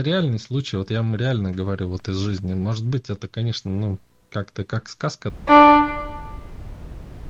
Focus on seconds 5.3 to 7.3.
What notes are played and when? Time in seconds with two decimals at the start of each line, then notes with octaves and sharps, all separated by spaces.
5.49 D4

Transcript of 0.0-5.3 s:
реальный случай, вот я вам реально говорю вот из жизни. Может быть, это, конечно, ну, как-то как сказка,